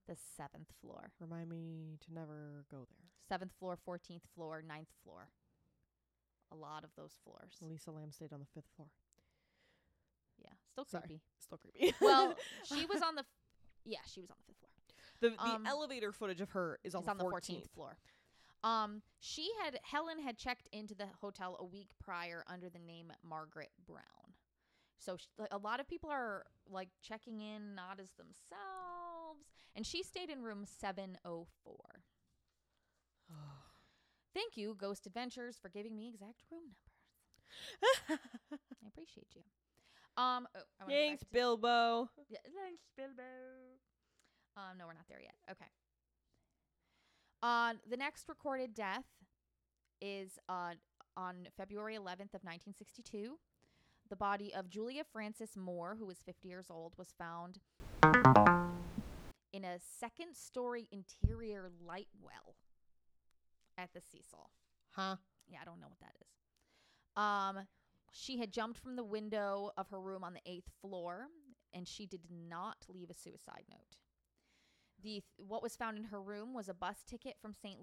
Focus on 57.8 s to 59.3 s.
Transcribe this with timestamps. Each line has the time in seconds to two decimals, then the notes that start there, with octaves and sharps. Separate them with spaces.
58.03 D#3
58.14 B3
58.25 C3
58.36 G#2
58.46 F3